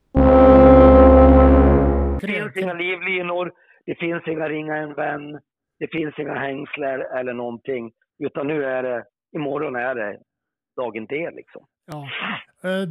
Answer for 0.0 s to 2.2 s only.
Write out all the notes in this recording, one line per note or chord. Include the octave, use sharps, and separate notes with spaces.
C#2 C4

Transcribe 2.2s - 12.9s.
tre... finns inga livlinor, det finns inga ringa en vän, det finns inga hängsler eller någonting. Utan nu är det, imorgon är det dagen D liksom. Ja. Eh,